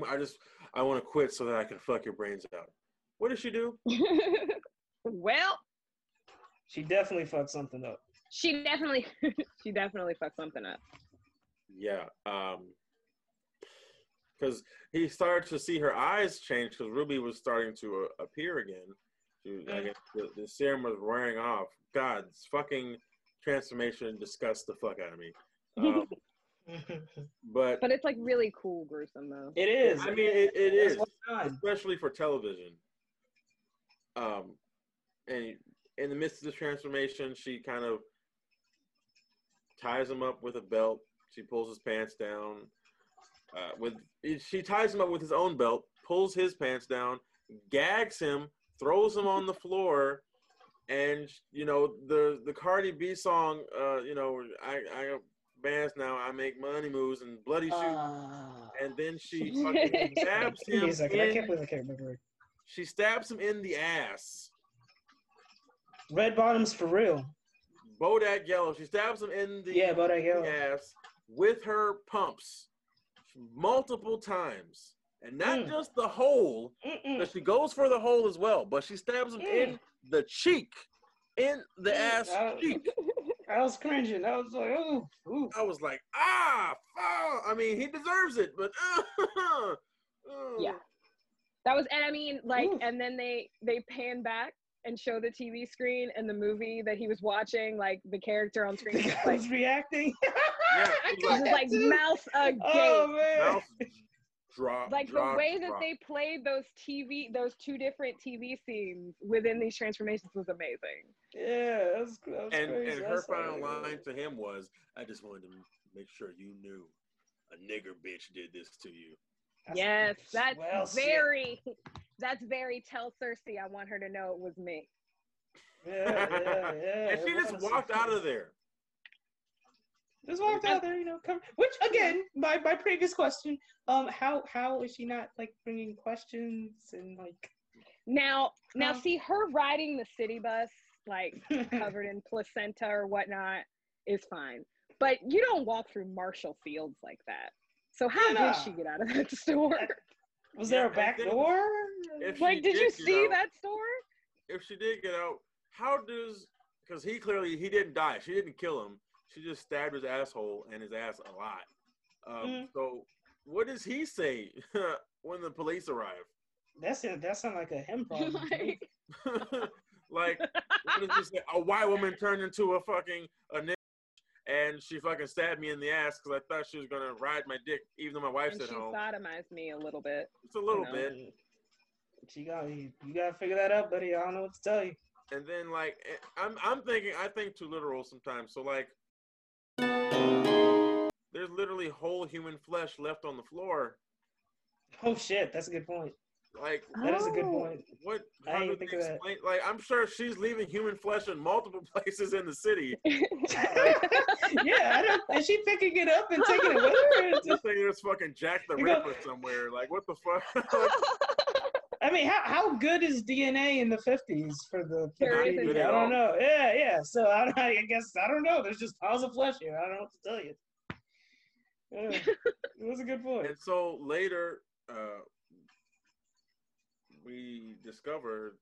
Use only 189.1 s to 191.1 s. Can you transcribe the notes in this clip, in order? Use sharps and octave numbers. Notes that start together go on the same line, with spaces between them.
B3 F#5 A5
C3 A#3 D#4 D#5
D#4 G#4 B5 C6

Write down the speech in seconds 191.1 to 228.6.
there's literally whole human flesh left on the floor. Oh shit, that's a good point. Like That is a good Oh. point. what? I How didn't do they think of that. explain? Like I'm sure she's leaving human flesh in multiple places in the city. yeah, I don't. Is she picking it up and taking it with her? It's This just- thing is fucking Jack the You go- Ripper somewhere. Like what the fuck? I mean, how, how good is DNA in the fifties for the? For There the isn't baby? at I don't know. Yeah, yeah. So I, I guess I don't know. There's just piles of flesh here. I don't know what to tell you. Yeah, it was a good point. And so later, uh, we discover